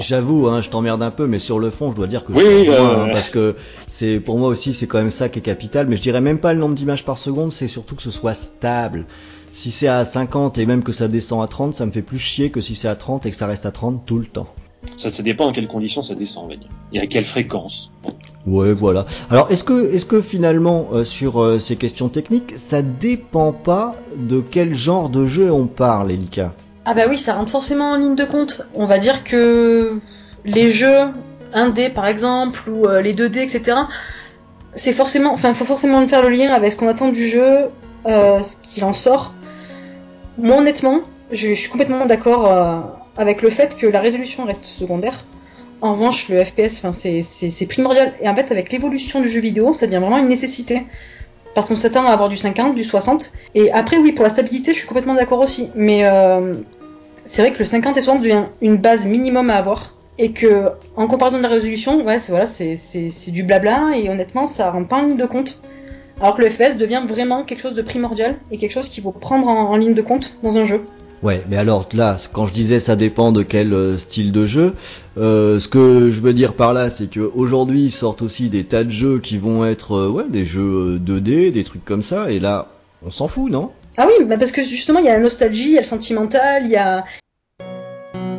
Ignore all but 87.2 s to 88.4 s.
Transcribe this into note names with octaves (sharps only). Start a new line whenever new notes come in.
B2 F#3 C#5
B2 F#3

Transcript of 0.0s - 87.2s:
J'avoue, hein, je t'emmerde un peu, mais sur le fond, je dois dire que Oui, je euh, hein, parce que c'est pour moi aussi, c'est quand même ça qui est capital. Mais je dirais même pas le nombre d'images par seconde, c'est surtout que ce soit stable. Si c'est à 50 et même que ça descend à 30, ça me fait plus chier que si c'est à 30 et que ça reste à 30 tout le temps. Ça, ça dépend dans quelles conditions ça descend, on va dire. Et à quelle fréquence. Bon. Ouais, voilà. Alors, est-ce que, est-ce que finalement, euh, sur euh, ces questions techniques, ça dépend pas de quel genre de jeu on parle, Elika? Ah bah oui, ça rentre forcément en ligne de compte. On va dire que les jeux 1D par exemple, ou euh, les 2D, etc., c'est forcément, enfin, faut forcément faire le lien avec ce qu'on attend du jeu, ce qu'il en sort. Moi, honnêtement, je, suis complètement d'accord avec le fait que la résolution reste secondaire. En revanche, le FPS, c'est- primordial. Et en fait, avec l'évolution du jeu vidéo, ça devient vraiment une nécessité. Parce qu'on s'attend à avoir du 50, du 60. Et après, oui, pour la stabilité, je suis complètement d'accord aussi. Mais euh, c'est vrai que le 50 et 60 devient une base minimum à avoir. Et que, en comparaison de la résolution, ouais, c'est du blabla. Et honnêtement, ça rentre pas en ligne de compte. Alors que le FPS devient vraiment quelque chose de primordial et quelque chose qu'il faut prendre en, en ligne de compte dans un jeu. Ouais, mais alors là, quand je disais ça dépend de quel euh, style de jeu, euh, ce que je veux dire par là, c'est que aujourd'hui ils sortent aussi des tas de jeux qui vont être euh, ouais des jeux euh, 2D, des trucs comme ça, et là on s'en fout, non? Ah oui, bah parce que justement, il y a la nostalgie, il y a le sentimental, il y a,